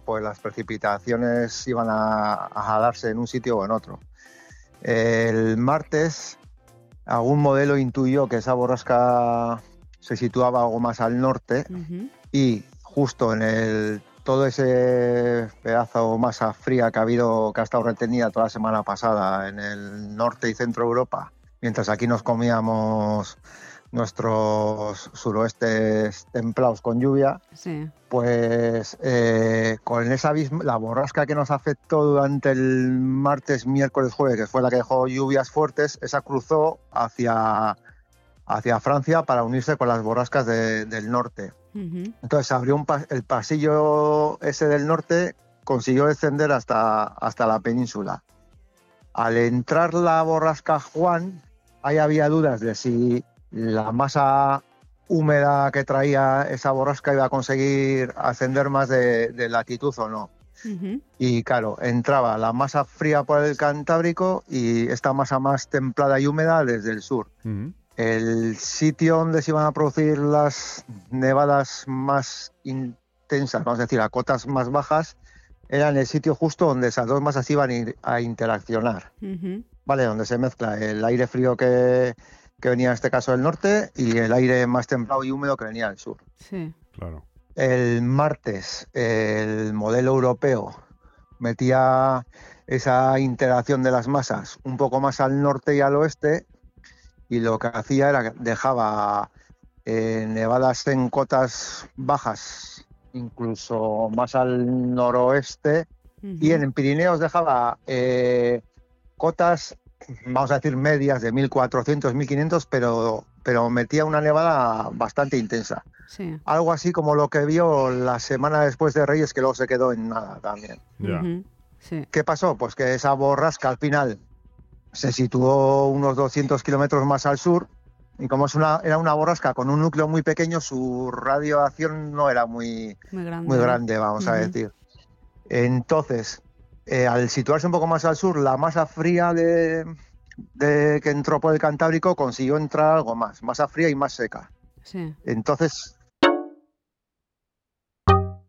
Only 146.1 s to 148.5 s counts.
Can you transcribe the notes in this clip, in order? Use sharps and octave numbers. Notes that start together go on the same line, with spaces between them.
D4 D#4 F4 A4 C#5 F#5
F#2 G4 D#5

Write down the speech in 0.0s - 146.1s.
pues las precipitaciones iban a, a darse en un sitio o en otro. El martes, algún modelo intuyó que esa borrasca se situaba algo más al norte y justo en el todo ese pedazo de masa fría que ha habido, que ha estado retenida toda la semana pasada en el norte y centro de Europa, mientras aquí nos comíamos nuestros suroestes templados con lluvia, Sí. pues eh, con esa misma, la borrasca que nos afectó durante el martes, miércoles, jueves, que fue la que dejó lluvias fuertes, esa cruzó hacia, hacia Francia para unirse con las borrascas de- del norte. Ujú. Entonces abrió un el pasillo ese del norte, consiguió descender hasta, hasta la península. Al entrar la borrasca Juan, ahí había dudas de si la masa húmeda que traía esa borrasca iba a conseguir ascender más de, de latitud o no. Y claro, entraba la masa fría por el Cantábrico y esta masa más templada y húmeda desde el sur. El sitio donde se iban a producir las nevadas más intensas, vamos a decir, a cotas más bajas, era en el sitio justo donde esas dos masas iban a interaccionar. ¿vale? Donde se mezcla el aire frío que, que venía en este caso del norte y el aire más templado y húmedo que venía del sur. Sí. Claro. El martes, el modelo europeo metía esa interacción de las masas un poco más al norte y al oeste y lo que hacía era que dejaba eh, nevadas en cotas bajas, incluso más al noroeste, y en Pirineos dejaba eh, cotas, vamos a decir, medias de 1400, 1500, pero, pero metía una nevada bastante intensa Sí. algo así como lo que vio la semana después de Reyes, que luego se quedó en nada también. Ya. Ujú. Sí. ¿Qué pasó? Pues que esa borrasca al final se situó unos 200 kilómetros más al sur y como es una, era una borrasca con un núcleo muy pequeño, su radioacción no era muy, Muy grande. muy ¿no? grande, vamos a decir. Entonces, eh, al situarse un poco más al sur, la masa fría de, de que entró por el Cantábrico consiguió entrar algo más, masa fría y más seca. Sí. Entonces